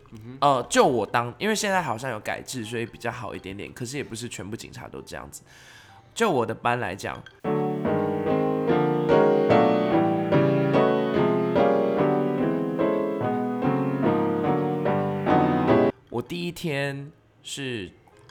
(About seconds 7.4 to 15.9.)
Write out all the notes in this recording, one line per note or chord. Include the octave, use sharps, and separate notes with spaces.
D3 F#3 A3
G2 D#3 G#3
D#3 G#3 C4
D3 F3 A#3
D#3 G#3 C#4 F#4 A#4
B2 F#3 A3 D4 F4
A2 E3 G3
C#3 E3 G3
A3 C#4 F#4 B4 D#5
C3 F3 G#3
G3 A#3 C#4 F4 G#4
D3 F#3 B3 D4 G4
E3 G#3 C4
G#3 C#4 E4 A4 C5
B2 G#3 B3
C#3 F#3 A3 C4
G#2 F3 A#3 D#4
D3 F#3 A#3
G2 D3 G3
F2 D3 F#3 B3 D#4
B2 G#3 C#4 E4 G4